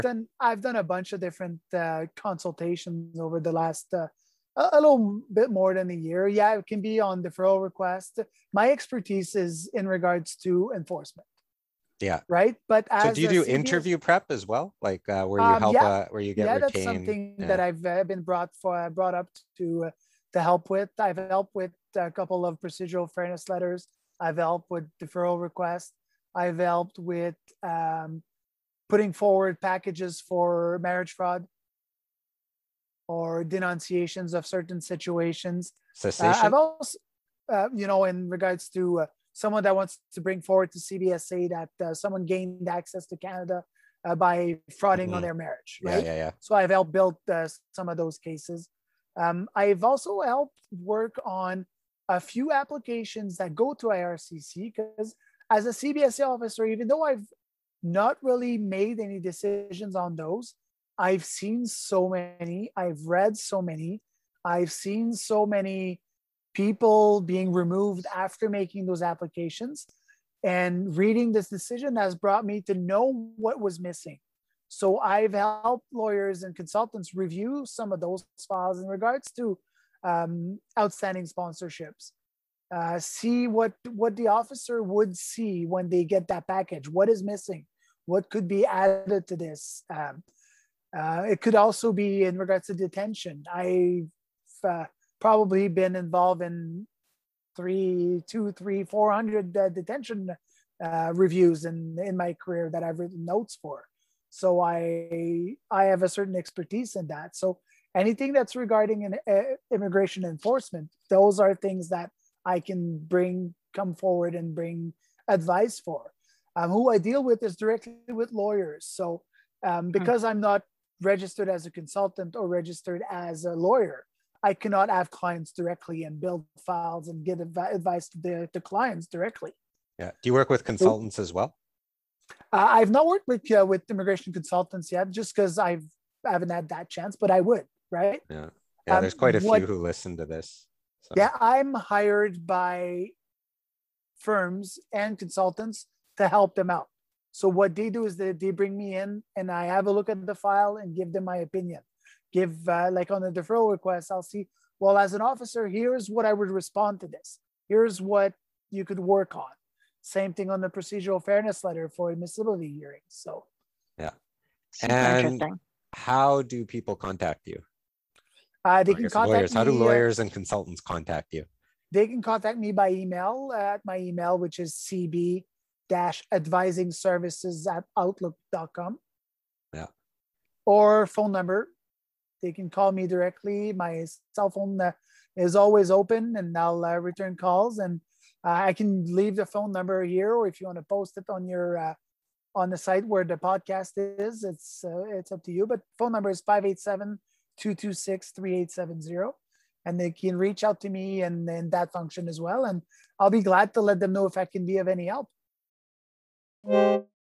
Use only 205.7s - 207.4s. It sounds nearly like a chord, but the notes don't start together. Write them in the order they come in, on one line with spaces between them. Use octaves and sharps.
G#3 C5 G4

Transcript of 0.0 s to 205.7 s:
I've done I've done a bunch of different uh, consultations over the last uh, a, a little bit more than a year. Yeah, it can be on deferral request. My expertise is in regards to enforcement. Yeah. Right. But as so do you do interview prep as well? Like uh, where you Um, help, yeah. uh, where you get yeah, retained? that's something Yeah. that I've uh, been brought for brought up to uh, to help with. I've helped with a couple of procedural fairness letters. I've helped with deferral requests. I've helped with um, putting forward packages for marriage fraud or denunciations of certain situations. Uh, Cessation. I've also, uh, you know, in regards to uh, someone that wants to bring forward to CBSA that uh, someone gained access to Canada uh, by frauding on Mhm. their marriage, yeah, right? yeah, yeah. So I've helped build uh, some of those cases. Um, I've also helped work on a few applications that go to IRCC because as a CBSA officer, even though I've not really made any decisions on those, I've seen so many, I've read so many, I've seen so many people being removed after making those applications. And reading this decision has brought me to know what was missing. So I've helped lawyers and consultants review some of those files in regards to um, outstanding sponsorships. Uh, see what what the officer would see when they get that package. What is missing? What could be added to this? Um, uh, it could also be in regards to detention. I've uh, probably been involved in three, two, three, four hundred uh, detention uh, reviews in in my career that I've written notes for. So I I have a certain expertise in that. So anything that's regarding an uh, immigration enforcement, those are things that I can bring come forward and bring advice for. Um, who I deal with is directly with lawyers. So um, because I'm not registered as a consultant or registered as a lawyer, I cannot have clients directly and build files and give advi- advice to the, the clients directly. Yeah. Do you work with consultants as well? Uh, I've not worked with uh, with immigration consultants yet, just because I've I haven't had that chance, but I would, right? Yeah. Yeah. Um, there's quite a what- few who listen to this. So. Yeah, I'm hired by firms and consultants to help them out. So what they do is they, they bring me in and I have a look at the file and give them my opinion. Give uh, like on the deferral request, I'll see. Well, as an officer, here's what I would respond to this. Here's what you could work on. Same thing on the procedural fairness letter for admissibility hearings. So Super And- interesting. How do people contact you? uh, they can contact lawyers. How do me, uh, lawyers and consultants contact you? they can contact me by email at my email, which is cb dash advising services at outlook.com. Yeah. Or phone number. They can call me directly. My cell phone uh, is always open and I'll uh, return calls. And uh, I can leave the phone number here, or if you want to post it on your uh, on the site where the podcast is, it's uh, it's up to you. But phone number is 587 226 3870 and they can reach out to me and, and that function as well. And I'll be glad to let them know if I can be of any help.